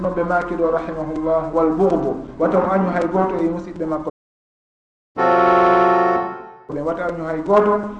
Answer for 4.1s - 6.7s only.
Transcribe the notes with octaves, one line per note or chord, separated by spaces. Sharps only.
C3 F#3 C4 F4 F#4 A4